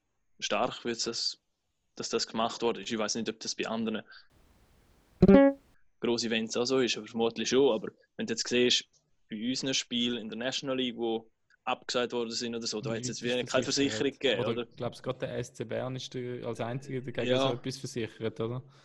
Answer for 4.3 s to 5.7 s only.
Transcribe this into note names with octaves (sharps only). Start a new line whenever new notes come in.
F#3
G3
C#4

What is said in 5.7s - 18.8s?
grossen Events auch so ist, aber vermutlich schon. Aber wenn du jetzt siehst, bei unseren Spielen in der National League, wo abgesagt worden sind oder so, da hat es jetzt wieder keine Versicherung gegeben, Oder, oder? ich glaube, gerade der SC Bern ist der, als einziger dagegen Ja. so etwas versichert, oder?